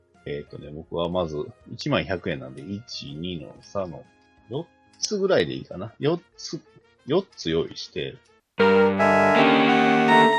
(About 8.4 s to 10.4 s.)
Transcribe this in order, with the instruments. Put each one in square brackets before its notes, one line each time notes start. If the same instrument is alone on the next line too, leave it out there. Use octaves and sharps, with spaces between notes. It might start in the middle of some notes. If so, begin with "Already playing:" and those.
[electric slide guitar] G2 [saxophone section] A#4
[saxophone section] D3 A#4 D#5 [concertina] E5 G#5
[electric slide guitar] A#3 G4 [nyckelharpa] C#4
[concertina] F#5
[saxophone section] D3 A3 [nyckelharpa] A#5